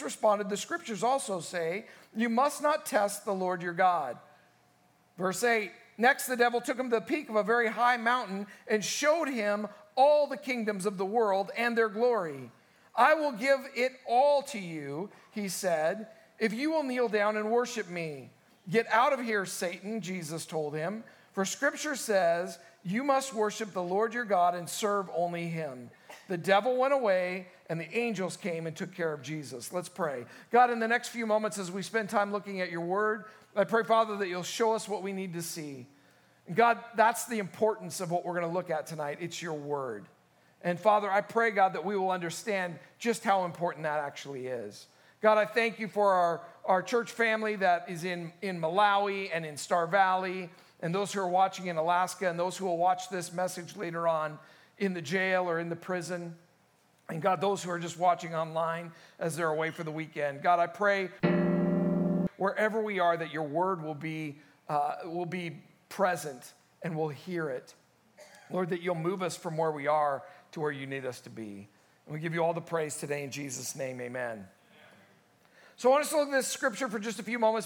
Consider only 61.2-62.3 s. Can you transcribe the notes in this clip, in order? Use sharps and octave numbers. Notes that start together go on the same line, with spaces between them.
F2 D3 F3 G3 A#3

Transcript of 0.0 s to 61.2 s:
responded, The scriptures also say, You must not test the Lord your God. Verse 8 Next, the devil took him to the peak of a very high mountain and showed him all the kingdoms of the world and their glory. I will give it all to you, he said, if you will kneel down and worship me. Get out of here, Satan, Jesus told him. For scripture says, You must worship the Lord your God and serve only him. The devil went away, and the angels came and took care of Jesus. Let's pray. God, in the next few moments, as we spend time looking at your word, I pray, Father, that you'll show us what we need to see. God, that's the importance of what we're going to look at tonight. It's your word. And Father, I pray, God, that we will understand just how important that actually is. God, I thank you for our, our church family that is in, in Malawi and in Star Valley, and those who are watching in Alaska, and those who will watch this message later on in the jail or in the prison. And God, those who are just watching online as they're away for the weekend, God, I pray